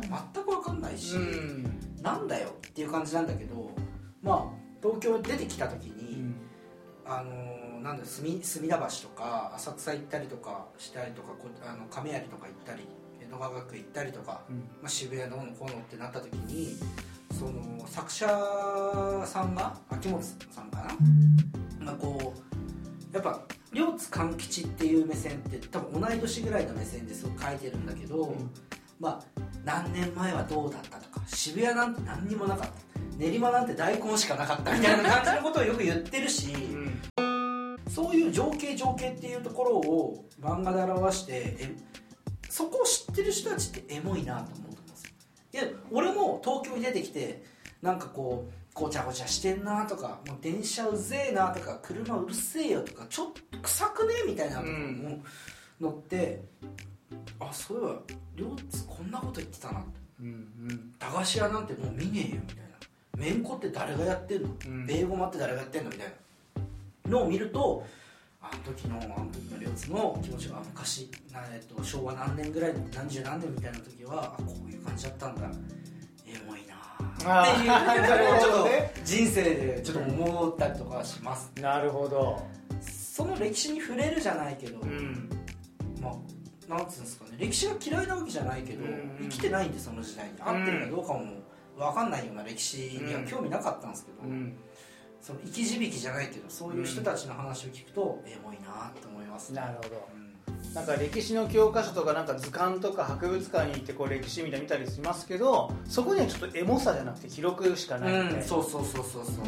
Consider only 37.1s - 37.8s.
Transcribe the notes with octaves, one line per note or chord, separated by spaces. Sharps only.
B3